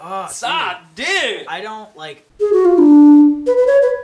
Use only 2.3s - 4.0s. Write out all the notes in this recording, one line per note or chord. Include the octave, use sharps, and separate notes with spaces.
G#4
F#4
F4
D4
B4
B4
C#5
B4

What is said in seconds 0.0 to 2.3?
Oh, Sod, dude. I don't like